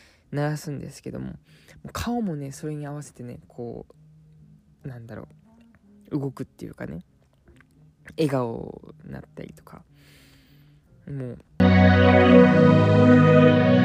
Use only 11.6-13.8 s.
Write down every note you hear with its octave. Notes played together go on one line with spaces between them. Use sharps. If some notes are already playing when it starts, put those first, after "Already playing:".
Already playing: F#2 F#3 B3 B4 C#5 D#5 F#5
B4 D#5
C#5 F#5
G#2 D#3 B3 B4 D#5
B4 D#5
B4 D#5
B2 F#3 B3 C#5 F#5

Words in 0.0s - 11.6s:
鳴らすんですけども顔もねそれに合わせてねこうなんだろう動くっていうかね。笑顔になったりとか。もう